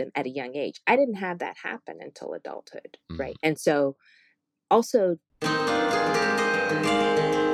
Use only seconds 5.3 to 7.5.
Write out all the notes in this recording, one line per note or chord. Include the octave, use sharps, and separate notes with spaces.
D#3 C4 D#4
D#3
D4 F4
G2
G2 F4 G#4
C4
G4 A#4
G#3
C4 C5 D#5
G2
D#3
G#3 D5 F5
C4
D#3
C4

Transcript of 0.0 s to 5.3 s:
them at a young age. I didn't have that happen until adulthood, hmm right? And so also